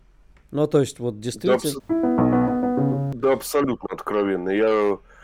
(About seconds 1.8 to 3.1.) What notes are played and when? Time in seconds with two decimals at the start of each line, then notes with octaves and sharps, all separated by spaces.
1.89 E4
2.03 B3
2.18 B1
2.32 B3
2.48 B3
2.63 B3
2.77 C#3
2.92 C#3